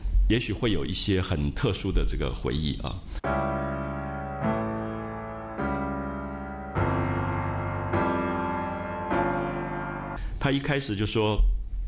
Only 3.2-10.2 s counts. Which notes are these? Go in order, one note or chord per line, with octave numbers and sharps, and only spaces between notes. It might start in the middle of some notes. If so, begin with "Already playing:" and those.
C#2 C#3 G3 C#4 E4
A1 A2 E3 A3
C#2 C#3 G3
G1 F2 E3
F2 E3 G3
G1 G2 F3 C#4 F4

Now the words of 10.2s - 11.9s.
他一开始就说，